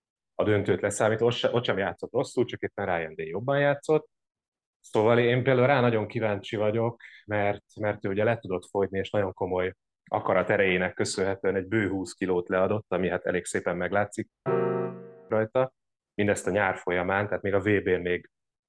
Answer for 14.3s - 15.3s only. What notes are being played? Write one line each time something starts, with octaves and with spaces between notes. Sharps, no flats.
C3 F#3 A#3